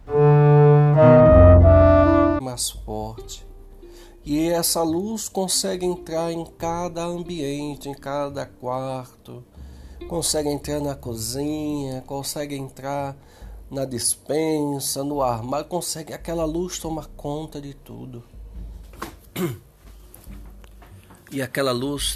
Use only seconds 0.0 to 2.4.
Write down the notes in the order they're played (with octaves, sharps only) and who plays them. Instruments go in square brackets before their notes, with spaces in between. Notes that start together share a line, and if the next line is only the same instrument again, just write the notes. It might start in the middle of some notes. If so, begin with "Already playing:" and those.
[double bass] D3 [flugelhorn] A4
[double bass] B2 D#3 [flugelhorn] D#5
[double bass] F1 C2
[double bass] D4 [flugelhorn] E5
[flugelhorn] E4